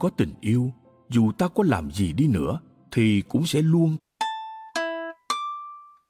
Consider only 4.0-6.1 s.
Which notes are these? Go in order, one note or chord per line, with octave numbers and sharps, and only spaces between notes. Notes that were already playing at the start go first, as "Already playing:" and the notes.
A5
E4
D6